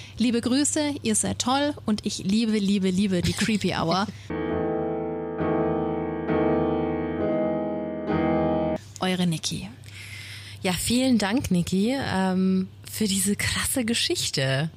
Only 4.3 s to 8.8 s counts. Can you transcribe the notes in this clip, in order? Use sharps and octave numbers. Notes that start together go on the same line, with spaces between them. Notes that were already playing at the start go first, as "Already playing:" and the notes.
Already playing: E2 D#3 A3
E2 D#3 A3
E2 D#3 A3
E2 D#3 A3
E2 D#3 G#3
E2 D#3 G#3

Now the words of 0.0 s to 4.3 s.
Liebe Grüße, ihr seid toll und ich liebe, liebe, liebe die Creepy Hour.